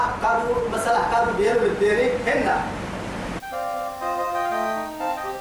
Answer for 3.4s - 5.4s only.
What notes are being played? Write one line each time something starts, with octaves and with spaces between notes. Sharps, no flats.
G5
C4 D5 F5
C4
F4 C5 D#5
C5 D#5
F4
D#5 G5
F5
A3 D#5 G5
D#4
C4 F5 A5
D#5 G5
G4